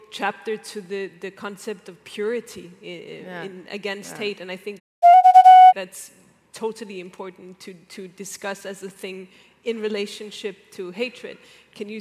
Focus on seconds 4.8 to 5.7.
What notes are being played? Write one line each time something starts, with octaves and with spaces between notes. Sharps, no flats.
F5
F#5
F#5
F#5
F#5